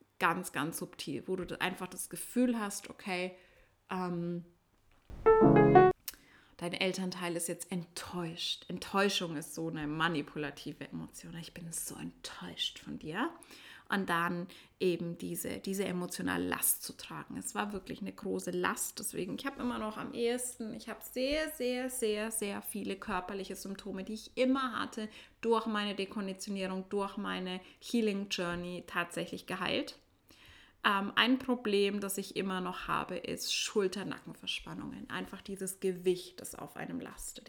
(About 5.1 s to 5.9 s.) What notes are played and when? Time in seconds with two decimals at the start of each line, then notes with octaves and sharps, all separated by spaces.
5.26 A4
5.41 C#3 E3 G#3
5.56 G#4
5.75 F#4